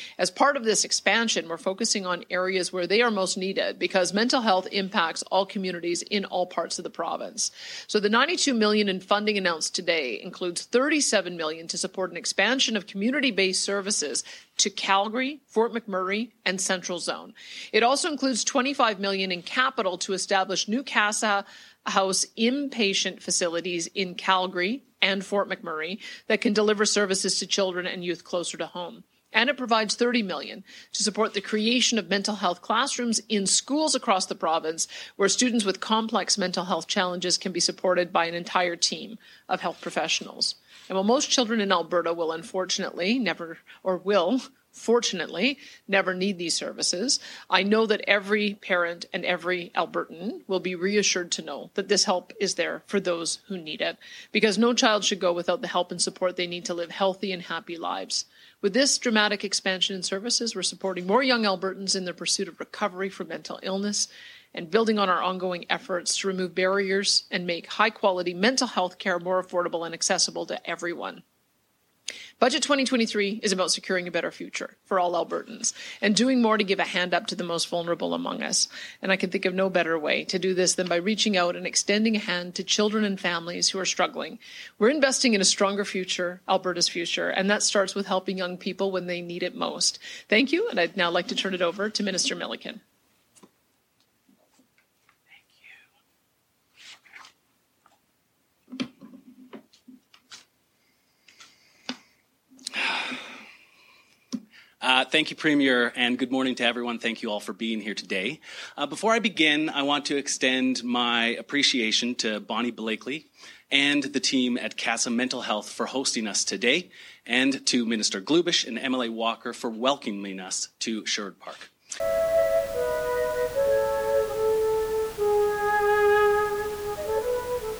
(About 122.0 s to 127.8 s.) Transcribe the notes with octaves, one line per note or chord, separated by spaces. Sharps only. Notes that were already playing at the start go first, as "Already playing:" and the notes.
Already playing: C#5 E5
B4 D#5
A4 C#5
G#4
A4
G#4
G#4
D#5
A4 C#5
B4
A4